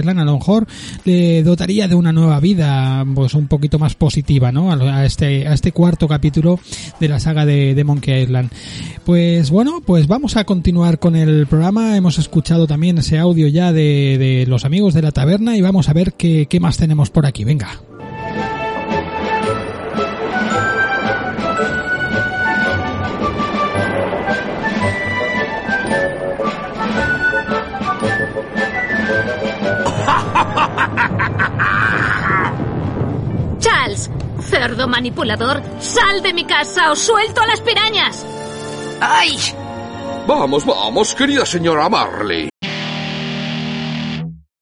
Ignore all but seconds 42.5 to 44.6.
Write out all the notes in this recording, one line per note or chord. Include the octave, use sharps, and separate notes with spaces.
D#2 G3